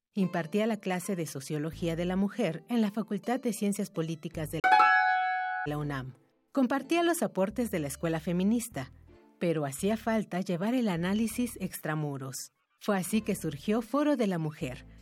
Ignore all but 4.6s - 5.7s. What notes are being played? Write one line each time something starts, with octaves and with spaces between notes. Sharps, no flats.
F#5
G#5
E6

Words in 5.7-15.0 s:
la UNAM. Compartía los aportes de la escuela feminista, pero hacía falta llevar el análisis extramuros. Fue así que surgió Foro de la Mujer,